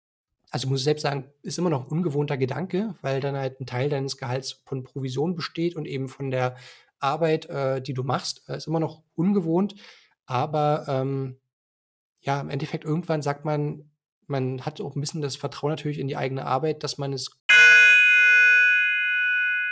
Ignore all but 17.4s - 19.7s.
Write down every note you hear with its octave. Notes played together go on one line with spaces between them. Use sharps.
F#6 G#6 C7 D#7 F#7